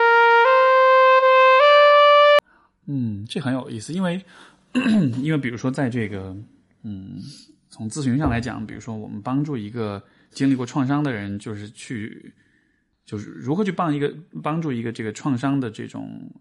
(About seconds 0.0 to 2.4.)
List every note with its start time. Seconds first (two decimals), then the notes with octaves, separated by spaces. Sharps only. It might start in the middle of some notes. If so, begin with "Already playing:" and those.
Already playing: A#4
0.45 C5
1.21 C5
1.60 D5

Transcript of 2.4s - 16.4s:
嗯，这很有意思，因为因为比如说在这个，嗯，从咨询上来讲，比如说我们帮助一个经历过创伤的人，就是去。就是如何去帮一个帮助一个这个创伤的这种